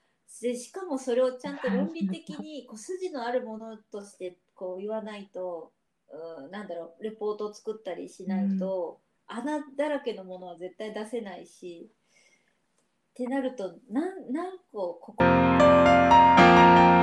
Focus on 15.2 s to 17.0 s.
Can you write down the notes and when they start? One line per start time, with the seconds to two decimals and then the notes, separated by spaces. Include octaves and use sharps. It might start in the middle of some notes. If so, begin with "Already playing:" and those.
Already playing: F2 C3 F3 A#3 C5
15.60 D5
15.86 F5
16.11 A#5
16.37 F2 F3 A#3 G5
16.57 A#5
16.76 G5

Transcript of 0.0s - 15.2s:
でしかもそれをちゃんと論理的に こう筋のあるものとしてこう言わないと、うん、なんだろうレポートを作ったりしないと、うん、穴だらけのものは絶対出せないし。ってなると何何個